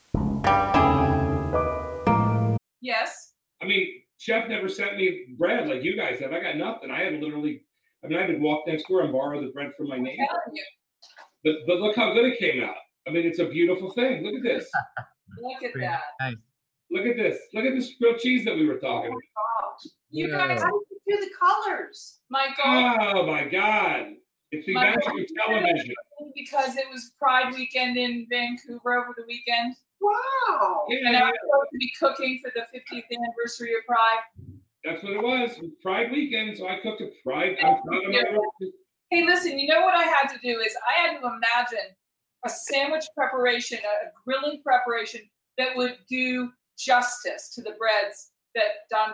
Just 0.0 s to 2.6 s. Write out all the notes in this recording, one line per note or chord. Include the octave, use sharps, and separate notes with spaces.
F1 C#2
G2 C#3 G3
F1 D#2 C#3 E4 G4 G#4
B4 D#5 D6
A2 F3 G#3 A#3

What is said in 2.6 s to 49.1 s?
Yes. I mean, Chef never sent me bread like you guys have. I got nothing. I had literally. I mean, I had to walk next door and borrow the bread from my neighbor. But but look how good it came out. I mean, it's a beautiful thing. Look at this. look at that. Nice. Look at this. Look at this grilled cheese that we were oh talking about. You guys, how did you do the colors? Michael. Oh my God. It's the magic of television. Because it was Pride weekend in Vancouver over the weekend. Wow. Yeah, and I was supposed to be cooking for the 50th anniversary of Pride. That's what it was. It was Pride weekend, so I cooked a Pride. I'm proud of my Hey, listen, you know what I had to do is I had to imagine a sandwich preparation, a grilling preparation that would do justice to the breads that Don